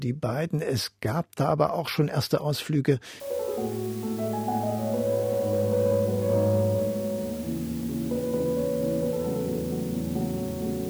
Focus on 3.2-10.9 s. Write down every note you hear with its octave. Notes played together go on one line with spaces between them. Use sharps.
C#5
B4
A4
G#4
A2 F#4
G#3
A2 A4
E5
G#3
G#5
A2 F#5
D#5
G#3
C#5
A2 B4
C#5
G#3 B4
C#5
B4
G#2 C#5
B4
F#3 A3 C#5
B4
G#2 C#5
B4
C#5
F#3 A3 B4
C#5
G#2 B4
F#3 A3
G#2 C#5
F#3 A3
D#2
C#3 E3
D#2
C#3 E3
D#2 B4
C#3 E3 B4
D#2 C#5
C#3 E3
E2 B4
A4
C#3 F#3 A3 A4
A4
E2 A4
C#3 F#3 A3
E2
C#3 F#3 A3
E2
C#3 F#3 A3